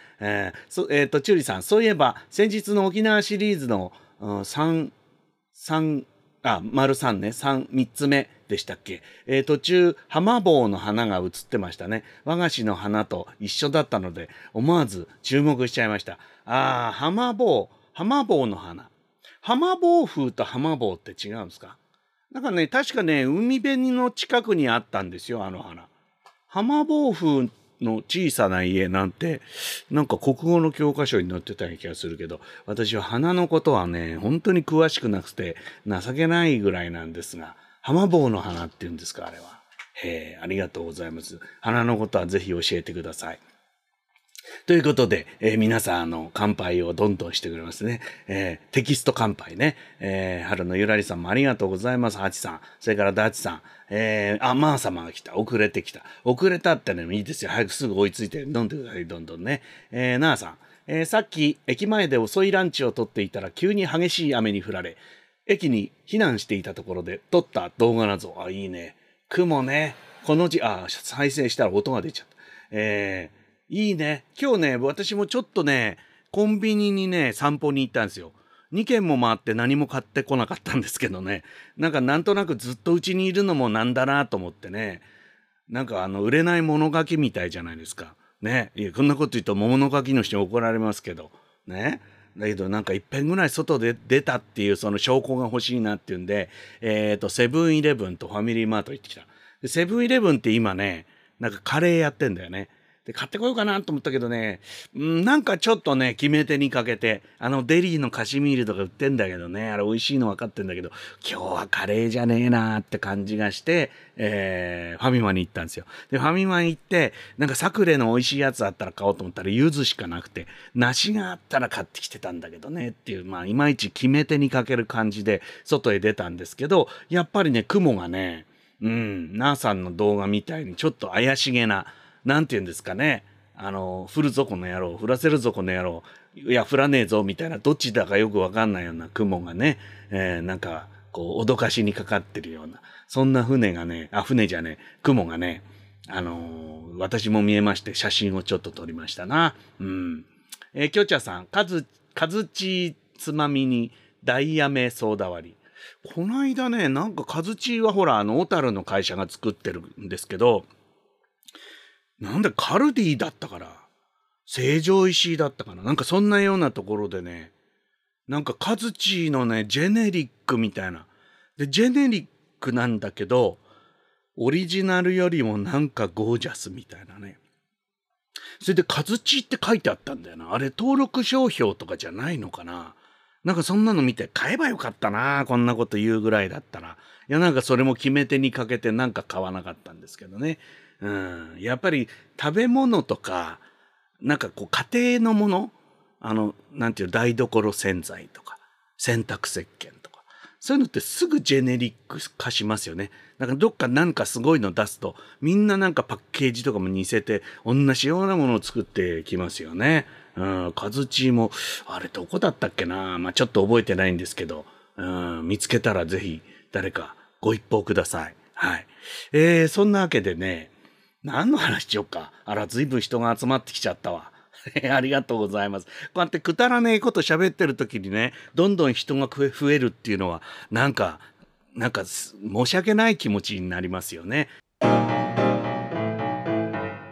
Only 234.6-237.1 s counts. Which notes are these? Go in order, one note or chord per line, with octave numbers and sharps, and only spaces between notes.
A#2 G3 C4 D#4
B1
A#2 G3 C4 D#4
B1
A2 E3
B1
A2 E3
G1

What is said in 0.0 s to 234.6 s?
えー、そえっ、ー、と、チューリさん、そういえば、先日の沖縄シリーズの、うん、3、3、あ、丸3ね、3、3つ目でしたっけ？えー、途中、浜棒の花が映ってましたね。和菓子の花と一緒だったので、思わず注目しちゃいました。ああ、浜棒、浜棒の花。浜棒風と浜棒って違うんですか？なんかね、確かね、海辺の近くにあったんですよ、あの花。浜棒風の小さな家なんて、なんか国語の教科書に載ってたような気がするけど、私は花のことはね、本当に詳しくなくて情けないぐらいなんですが、浜棒の花って言うんですか、あれは。へえ、ありがとうございます。花のことはぜひ教えてください。ということで、えー、皆さん、あの、乾杯をどんどんしてくれますね。えー、テキスト乾杯ね。えー、春のゆらりさんもありがとうございます。ハチさん。それからダチさん。えー、あ、マー様が来た。遅れてきた。遅れたってのもいいですよ。早くすぐ追いついて飲んでください。どんどんね。えー、なあさん。えー、さっき、駅前で遅いランチを取っていたら、急に激しい雨に降られ、駅に避難していたところで撮った動画など。あ、いいね。雲ね。この字、あ、再生したら音が出ちゃった。えー、いいね。今日ね、私もちょっとね、コンビニにね、散歩に行ったんですよ。2軒も回って何も買ってこなかったんですけどね。なんかなんとなくずっとうちにいるのもなんだなと思ってね。なんかあの、売れない物書きみたいじゃないですか。ね。いや、こんなこと言うと物書きの人に怒られますけど。ね。だけどなんか一遍ぐらい外で出たっていうその証拠が欲しいなっていうんで、えっ、ー、と、セブンイレブンとファミリーマート行ってきた。セブンイレブンって今ね、なんかカレーやってんだよね。で、買ってこようかなと思ったけどね、うん、なんかちょっとね、決め手にかけて、あのデリーのカシミールとか売ってんだけどね、あれ美味しいの分かってんだけど、今日はカレーじゃねえなーって感じがして、えー、ファミマに行ったんですよ。で、ファミマに行って、なんかサクレの美味しいやつあったら買おうと思ったら、柚子しかなくて、梨があったら買ってきてたんだけどねっていう、まあ、いまいち決め手にかける感じで、外へ出たんですけど、やっぱりね、雲がね、うん、なーさんの動画みたいにちょっと怪しげな、なんて言うんですかね、あの、降るぞこの野郎、降らせるぞこの野郎、いや、降らねえぞみたいな、どっちだかよくわかんないような雲がね、えー、なんか、こう、脅かしにかかってるような、そんな船がね、あ、船じゃねえ、雲がね、あのー、私も見えまして、写真をちょっと撮りましたな。うん。えー、きょちゃさん、かず、かずちつまみに、ダイヤメソーダ割り。この間ね、なんか、かずちはほら、あの、小樽の会社が作ってるんですけど、なんでカルディだったから、成城石井だったかな。なんかそんなようなところでね、なんかカズチーのね、ジェネリックみたいな。で、ジェネリックなんだけど、オリジナルよりもなんかゴージャスみたいなね。それでカズチーって書いてあったんだよな。あれ登録商標とかじゃないのかな。なんかそんなの見て買えばよかったな。こんなこと言うぐらいだったら。いや、なんかそれも決め手にかけてなんか買わなかったんですけどね。うん、やっぱり食べ物とか、なんかこう家庭のもの、あの、なんていう台所洗剤とか、洗濯石鹸とか、そういうのってすぐジェネリック化しますよね。なんかどっかなんかすごいの出すと、みんななんかパッケージとかも似せて、同じようなものを作ってきますよね。うん、カズチーも、あれどこだったっけな？まあちょっと覚えてないんですけど、うん、見つけたらぜひ誰かご一報ください。はい。えー、そんなわけでね、何の話しよっか。あら、ずいぶん人が集まってきちゃったわ。ありがとうございます。こうやってくだらねえこと喋ってる時にね、どんどん人が増えるっていうのは、なんか、なんか、申し訳ない気持ちになりますよね。